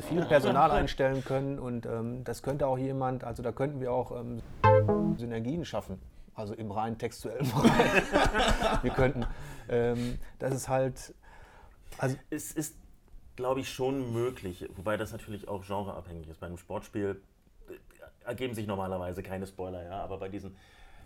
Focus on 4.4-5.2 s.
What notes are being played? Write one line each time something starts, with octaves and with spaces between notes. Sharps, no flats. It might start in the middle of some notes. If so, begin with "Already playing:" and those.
G#2 A4 C5
E3 G#3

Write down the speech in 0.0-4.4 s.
viel Personal einstellen können und ähm, das könnte auch jemand, also da könnten wir auch ähm,